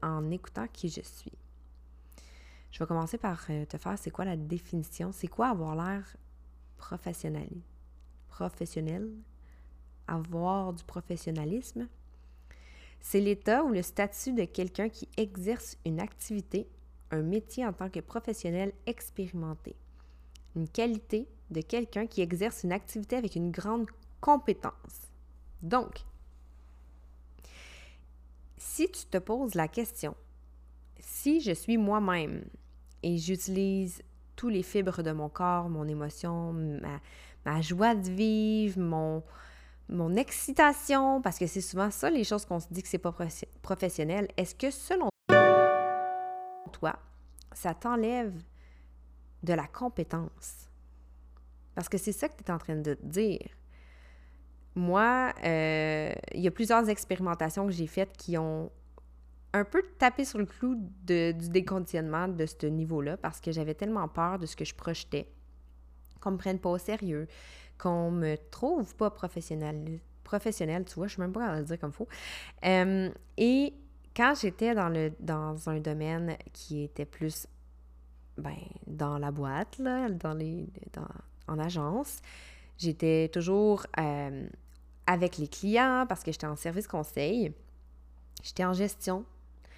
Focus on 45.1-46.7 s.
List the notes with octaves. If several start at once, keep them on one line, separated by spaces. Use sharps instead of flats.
F#4 D5